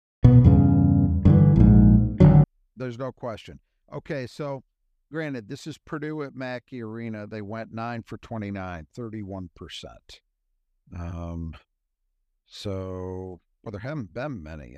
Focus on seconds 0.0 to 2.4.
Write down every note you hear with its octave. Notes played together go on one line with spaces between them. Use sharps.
B2 B3
E2 G2 C#3
G2 D3 E3
A#1 G#2
G#1 C#2 D3 F#3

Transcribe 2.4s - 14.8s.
there's no question. Okay, so granted, this is Purdue at Mackey Arena. They went 9 for 29, 31%. Um so well there haven't been many.